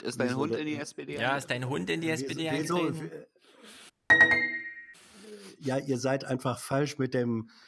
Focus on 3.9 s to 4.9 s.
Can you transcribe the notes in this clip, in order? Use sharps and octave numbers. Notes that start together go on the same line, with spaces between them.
A#6
A#6
C7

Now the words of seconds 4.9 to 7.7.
Ja, ihr seid einfach falsch mit dem,